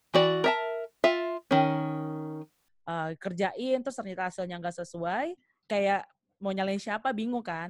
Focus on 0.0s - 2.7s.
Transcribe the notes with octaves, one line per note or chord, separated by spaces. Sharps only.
E3 F#4 D5
A#4 E5 A5
F4 E5
D#3 C#4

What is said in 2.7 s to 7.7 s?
Uh, kerjain terus ternyata hasilnya nggak sesuai kayak mau nyalain siapa bingung kan.